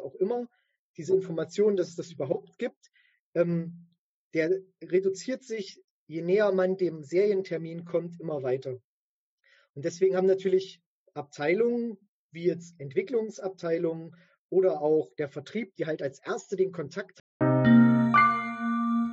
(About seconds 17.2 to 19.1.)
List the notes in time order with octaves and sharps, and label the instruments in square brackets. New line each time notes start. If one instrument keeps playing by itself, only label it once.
[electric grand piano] C3 D#4
[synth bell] A#3
[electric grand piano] D6 F#6 C7